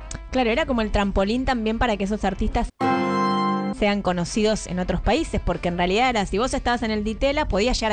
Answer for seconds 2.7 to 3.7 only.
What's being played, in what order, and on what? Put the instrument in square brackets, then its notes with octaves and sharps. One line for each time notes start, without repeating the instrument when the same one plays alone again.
[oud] G2 D3 G3 [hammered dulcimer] C4 [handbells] F4 A#4 [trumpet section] C6